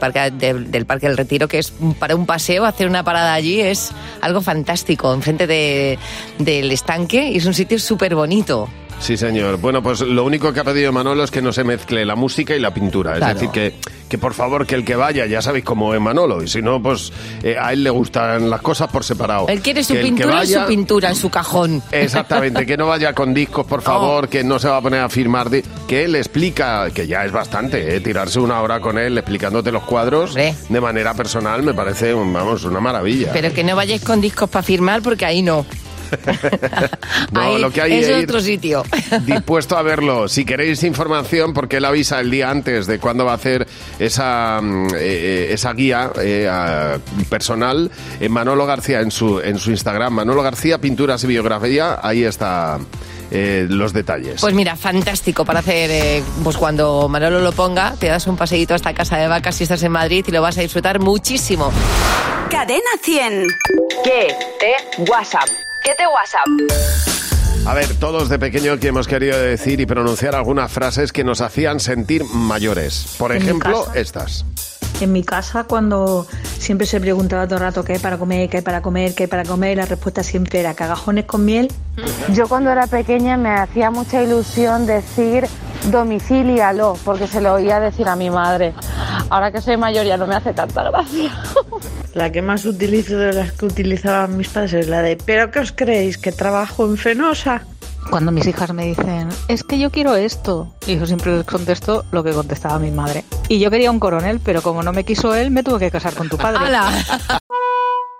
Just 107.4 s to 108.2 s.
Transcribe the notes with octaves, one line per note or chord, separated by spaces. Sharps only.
B4